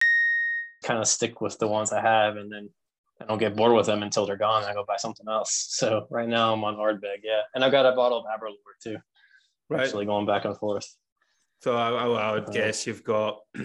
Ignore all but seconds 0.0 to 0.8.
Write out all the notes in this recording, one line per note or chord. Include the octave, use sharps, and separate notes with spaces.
A#6